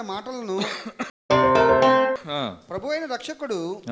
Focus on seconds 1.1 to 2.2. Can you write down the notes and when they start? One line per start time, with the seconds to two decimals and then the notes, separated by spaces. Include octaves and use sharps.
1.30 C3 D5
1.43 C5
1.55 A3 A#4
1.69 C5
1.82 C4